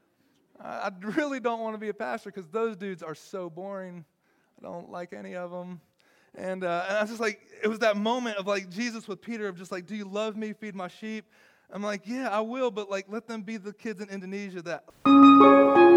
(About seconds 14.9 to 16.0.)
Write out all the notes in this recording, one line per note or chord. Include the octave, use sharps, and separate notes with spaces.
C#4 D#6
D#6
G#4 C#5 C#6
F4 G#5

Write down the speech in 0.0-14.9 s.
I, I really don't want to be a pastor because those dudes are so boring. I don't like any of them. And, uh, and I was just like, it was that moment of like Jesus with Peter of just like, do you love me? Feed my sheep. I'm like, yeah, I will, but like, let them be the kids in Indonesia that